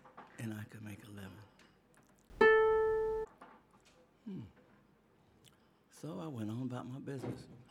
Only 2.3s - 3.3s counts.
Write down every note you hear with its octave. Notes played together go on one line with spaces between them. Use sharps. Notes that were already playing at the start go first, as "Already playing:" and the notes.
A4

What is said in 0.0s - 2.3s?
and I could make a living.